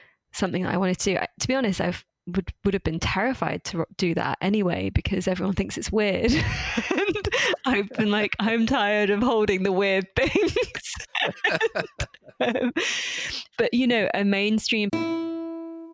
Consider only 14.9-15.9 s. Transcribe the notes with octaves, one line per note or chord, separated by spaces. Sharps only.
E4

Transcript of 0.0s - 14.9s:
something that I wanted to do. To be honest, I've would would have been terrified to do that anyway because everyone thinks it's weird. and I've been like, I'm tired of holding the weird things. um, but you know, a mainstream